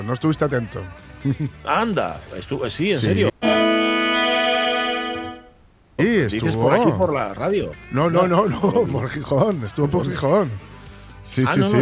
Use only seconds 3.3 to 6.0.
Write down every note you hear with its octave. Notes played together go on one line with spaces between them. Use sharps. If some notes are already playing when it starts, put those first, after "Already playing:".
A3 B3 E4 D#5